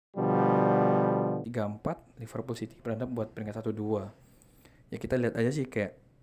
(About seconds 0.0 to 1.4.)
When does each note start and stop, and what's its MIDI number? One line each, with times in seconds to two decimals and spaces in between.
0.16 1.41 47
0.16 1.41 50
0.16 1.41 53
0.16 1.41 55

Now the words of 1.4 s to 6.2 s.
3 4 Liverpool City berantem buat peringkat 1 2 ya kita lihat aja sih kayak